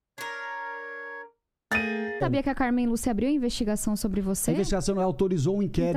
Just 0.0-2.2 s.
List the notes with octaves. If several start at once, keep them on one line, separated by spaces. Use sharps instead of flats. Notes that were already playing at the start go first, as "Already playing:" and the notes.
D4 A#4 C#5
A3 A#3 G#4 G5 A6 D#7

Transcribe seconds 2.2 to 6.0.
sabia que a Carmen Lúcia abriu a investigação sobre você? A investigação autorizou um inquérito.